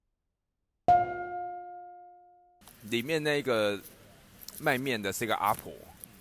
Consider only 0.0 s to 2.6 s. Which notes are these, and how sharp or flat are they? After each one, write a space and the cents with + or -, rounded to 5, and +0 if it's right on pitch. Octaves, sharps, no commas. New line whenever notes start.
F5 +30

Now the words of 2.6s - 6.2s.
里面那个卖面的是一个阿婆，